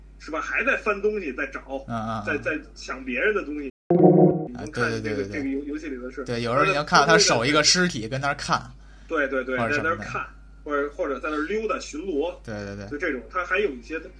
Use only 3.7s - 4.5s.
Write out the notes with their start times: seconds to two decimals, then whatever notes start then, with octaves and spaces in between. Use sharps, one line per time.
3.90 F3
3.95 F#3
3.99 D#3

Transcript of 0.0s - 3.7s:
是吧？还在翻东西，在找，啊啊，在在抢别人的东西。